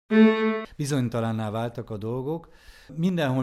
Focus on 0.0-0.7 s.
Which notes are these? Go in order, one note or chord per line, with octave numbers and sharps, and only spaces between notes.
A3